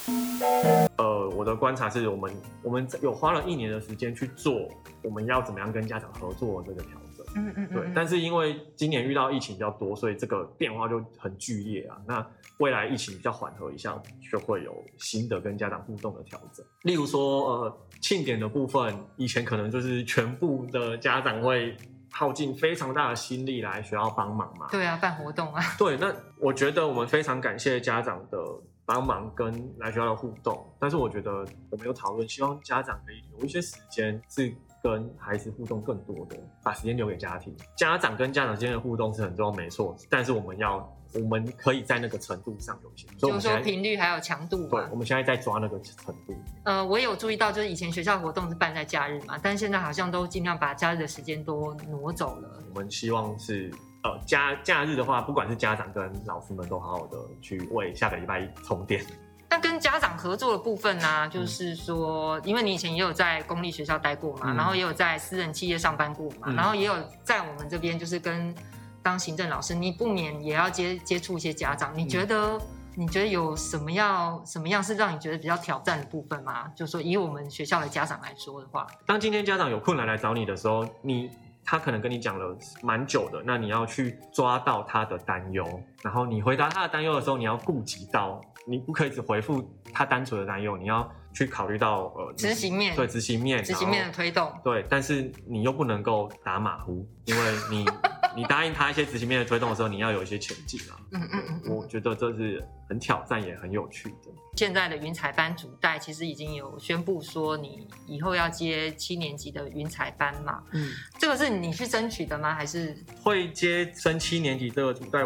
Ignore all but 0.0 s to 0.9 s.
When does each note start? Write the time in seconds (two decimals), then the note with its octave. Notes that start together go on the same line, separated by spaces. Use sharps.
0.08 B3
0.41 B4 D5 F#5 A5
0.63 E3 A3 A#4 C#5 D#5 F#5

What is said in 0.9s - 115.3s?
呃，我的观察是我们我们有花了一年的时间去做，我们要怎么样跟家长合作这个调整。嗯嗯嗯。对，但是因为今年遇到疫情比较多，所以这个变化就很剧烈啊。那未来疫情比较缓和一下，就会有新的跟家长互动的调整。例如说，呃，庆典的部分，以前可能就是全部的家长会。耗尽非常大的心力来学校帮忙嘛？对啊，办活动啊。对，那我觉得我们非常感谢家长的帮忙跟来学校的互动，但是我觉得我们有讨论，希望家长可以留一些时间是跟孩子互动更多的，把时间留给家庭。家长跟家长之间的互动是很重要，没错，但是我们要。我们可以在那个程度上有些，就是说频率还有强度。对，我们现在在抓那个程度。呃，我有注意到，就是以前学校活动是办在假日嘛，但是现在好像都尽量把假日的时间都挪走了。我们希望是呃假假日的话，不管是家长跟老师们都好好的去为下个礼拜一充电。那跟家长合作的部分呢、啊，就是说，因为你以前也有在公立学校待过嘛，嗯、然后也有在私人企业上班过嘛，嗯、然后也有在我们这边就是跟。当行政老师，你不免也要接接触一些家长。你觉得，嗯、你觉得有什么要什么样是让你觉得比较挑战的部分吗？就是说，以我们学校的家长来说的话，当今天家长有困难来找你的时候，你他可能跟你讲了蛮久的，那你要去抓到他的担忧，然后你回答他的担忧的时候，你要顾及到，你不可以只回复他单纯的担忧，你要去考虑到呃执行面，对执行面，执行面的推动，对，但是你又不能够打马虎，因为你。你答应他一些执行面的推动的时候，你要有一些前进啊。嗯嗯嗯，我觉得这是很挑战也很有趣的。现在的云彩班主带其实已经有宣布说，你以后要接七年级的云彩班嘛。嗯，这个是你去争取的吗？还是会接升七年级这个主带？